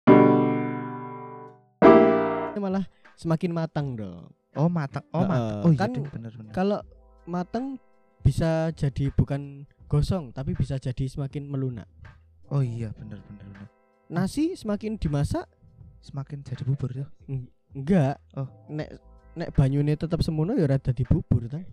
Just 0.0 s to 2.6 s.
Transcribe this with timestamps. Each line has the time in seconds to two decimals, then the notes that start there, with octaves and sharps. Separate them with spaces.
0.07 B2 D3 G3
1.82 A#1 A#3 E4 G4 D6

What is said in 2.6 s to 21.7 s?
malah semakin matang dong. Oh matang, oh matang. Oh iya kan ding, bener-bener. Kalau matang bisa jadi bukan gosong tapi bisa jadi semakin melunak. Oh iya bener. Nasi semakin dimasak Semakin jadi bubur ya. enggak. Oh. Nek nek banyune tetap semono ya ora dadi bubur ta.